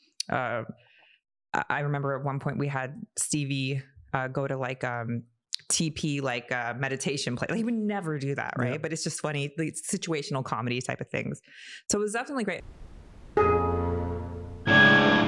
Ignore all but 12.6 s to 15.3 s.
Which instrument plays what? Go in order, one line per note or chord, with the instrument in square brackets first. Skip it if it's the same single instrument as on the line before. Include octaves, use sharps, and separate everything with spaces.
[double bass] F2 A#2 [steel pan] G#4
[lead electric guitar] A2 D4 [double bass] C#3 G#3 [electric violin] G#6